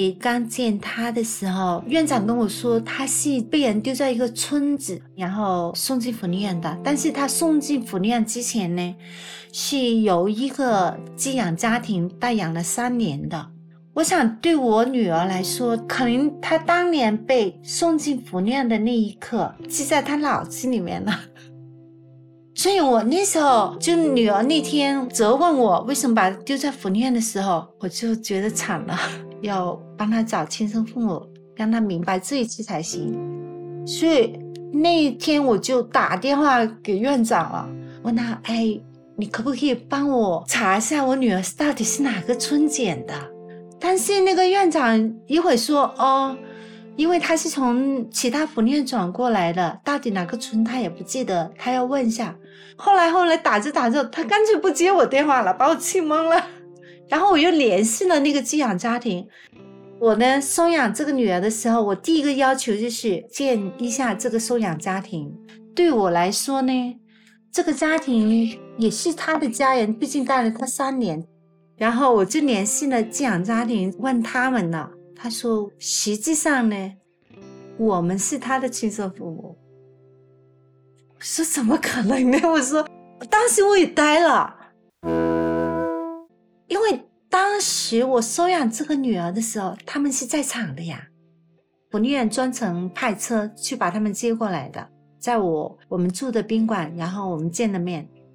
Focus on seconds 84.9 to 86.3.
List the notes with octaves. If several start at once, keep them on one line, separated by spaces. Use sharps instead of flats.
E2 E4 B4